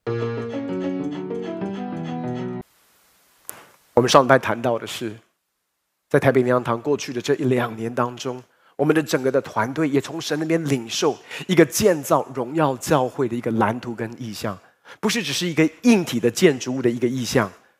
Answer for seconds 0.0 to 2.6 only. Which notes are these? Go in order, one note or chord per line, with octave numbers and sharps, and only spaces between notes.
A#2
A#3
A#3
C#4
F#3
C#4
D3
F#3
A#3
E4
G3
B3
E3
B3
B2
F#3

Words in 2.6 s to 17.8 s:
我们上礼拜谈到的是，在太平洋堂过去的这一两年当中。我们的整个的团队也从神那边领受一个建造荣耀教会的一个蓝图跟意象，不是只是一个硬体的建筑物的一个意象，